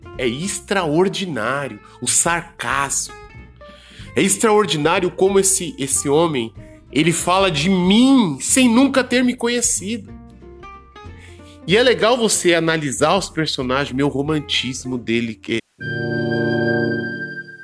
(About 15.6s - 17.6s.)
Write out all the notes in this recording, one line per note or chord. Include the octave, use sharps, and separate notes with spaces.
F#2 A#2 D3 G6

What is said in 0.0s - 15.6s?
é extraordinário. O sarcasmo, é extraordinário como esse, esse homem ele fala de mim sem nunca ter me conhecido. E é legal você analisar os personagens, meu romantismo dele,